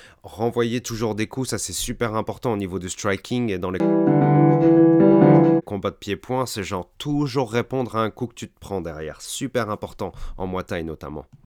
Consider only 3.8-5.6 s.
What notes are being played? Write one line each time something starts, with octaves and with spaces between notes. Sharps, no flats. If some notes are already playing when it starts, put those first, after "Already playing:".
Already playing: E3 G3
D3
D3
E3
E3
E3
E3
E3 G3
E3
D3 F3
E3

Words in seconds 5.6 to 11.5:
combats de pied-point, c'est genre toujours répondre à un coup que tu te prends derrière, super important en Muay notamment.